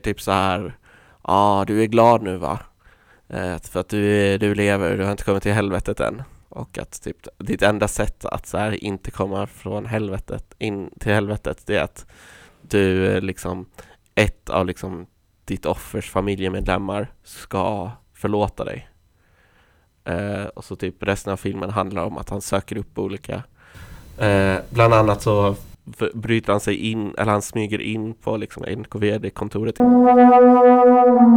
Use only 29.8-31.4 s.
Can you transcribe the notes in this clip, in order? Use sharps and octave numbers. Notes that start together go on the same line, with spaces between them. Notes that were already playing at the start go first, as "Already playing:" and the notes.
Already playing: B3
A#3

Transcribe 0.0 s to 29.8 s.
typ så här, ja ah, du är glad nu va? Eh, för att du, du lever, du har inte kommit till helvetet än. Och att typ ditt enda sätt att så här inte komma från helvetet in till helvetet det är att du eh, liksom ett av liksom ditt offers familjemedlemmar ska förlåta dig. Eh, och så typ resten av filmen handlar om att han söker upp olika eh, Bland annat så bryter han sig in, eller han smyger in på liksom NKVD-kontoret